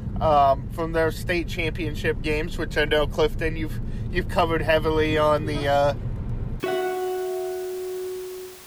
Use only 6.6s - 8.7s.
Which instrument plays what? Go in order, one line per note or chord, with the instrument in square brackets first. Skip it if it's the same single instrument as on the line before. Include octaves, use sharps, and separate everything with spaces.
[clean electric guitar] F#4 E5 F#5